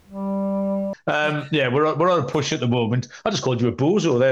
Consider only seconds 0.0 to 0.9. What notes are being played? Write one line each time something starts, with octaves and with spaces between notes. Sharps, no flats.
G3